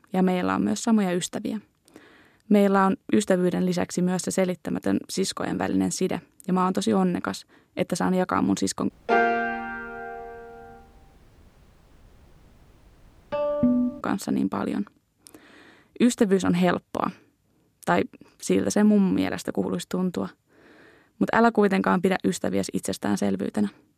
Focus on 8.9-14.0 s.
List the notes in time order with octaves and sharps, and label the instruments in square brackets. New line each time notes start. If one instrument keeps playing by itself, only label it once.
[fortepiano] A#3 F4 G4
[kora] D4
[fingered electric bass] B3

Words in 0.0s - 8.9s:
ja meillä on myös samoja ystäviä. Meillä on ystävyyden lisäksi myös se selittämätön siskojen välinen side ja mä oon tosi onnekas– että saan jakaa mun siskon